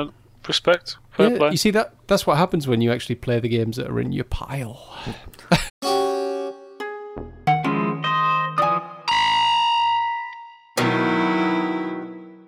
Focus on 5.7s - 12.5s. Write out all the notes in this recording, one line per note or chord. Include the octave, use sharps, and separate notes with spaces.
C#4 F#4 G4
G#4
E1
D#3 F#5
F3 G#3 C#4 E4
C5 D#5
E3 F3 D5 G#5 D#6
A#5 B5
B2 D#3 F#3 E4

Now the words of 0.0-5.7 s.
Uh, Respect. Fair yeah, play. you see that that's what happens when you actually play the games that are in your pile.